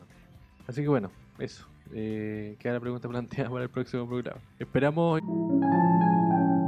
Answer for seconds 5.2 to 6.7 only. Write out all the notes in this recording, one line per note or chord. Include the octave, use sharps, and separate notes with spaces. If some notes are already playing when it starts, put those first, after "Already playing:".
Already playing: F3 G#3 A#5
E4
C#4
G#5
F3 A5
G#3
G#5
E4
G5
C#4